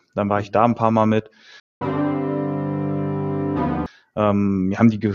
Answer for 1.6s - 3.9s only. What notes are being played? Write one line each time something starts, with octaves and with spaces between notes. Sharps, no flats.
G2 D3 G3 C4
D#2 D3 F3 B3